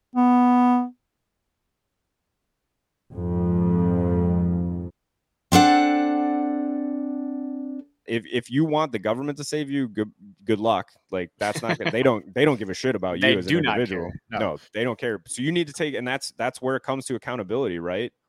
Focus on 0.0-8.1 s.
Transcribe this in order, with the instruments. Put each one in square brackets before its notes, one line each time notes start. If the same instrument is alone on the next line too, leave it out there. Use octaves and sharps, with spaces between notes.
[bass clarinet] B3
[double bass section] F2 G#2
[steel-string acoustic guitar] C4 D4 A4 F#5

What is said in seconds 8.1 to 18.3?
If if you want the government to save you, good good luck. Like that's not. gonna, they don't they don't give a shit about you They as do an individual. No. no, they don't care. So you need to take, and that's that's where it comes to accountability, right?